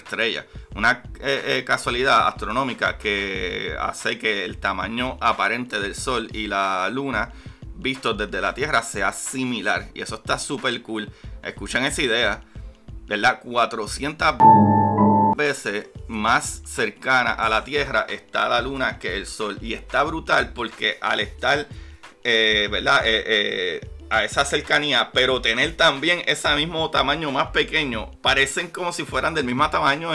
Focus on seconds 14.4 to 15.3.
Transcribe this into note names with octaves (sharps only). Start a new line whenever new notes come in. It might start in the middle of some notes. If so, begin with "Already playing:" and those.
Already playing: A3 G#5 A5
G#2
G#2 B5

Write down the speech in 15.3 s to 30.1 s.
veces más cercana a la Tierra está la Luna que el Sol. Y está brutal porque al estar, eh, ¿verdad? Eh, eh, a esa cercanía, pero tener también ese mismo tamaño más pequeño, parecen como si fueran del mismo tamaño